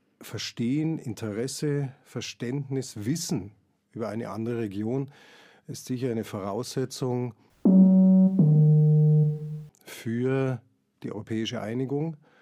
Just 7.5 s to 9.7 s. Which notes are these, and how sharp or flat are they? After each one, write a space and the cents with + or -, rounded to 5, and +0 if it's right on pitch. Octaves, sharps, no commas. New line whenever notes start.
F#3 +30
D#3 -35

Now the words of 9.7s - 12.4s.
für die europäische Einigung